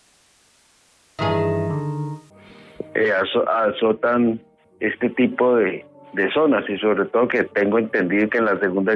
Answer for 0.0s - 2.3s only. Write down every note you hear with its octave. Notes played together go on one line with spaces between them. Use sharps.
G2 D#3 E3 G#4 E5
D3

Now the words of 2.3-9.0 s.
eh, azotan este tipo de, de zonas y sobre todo que tengo entendido que en la Segunda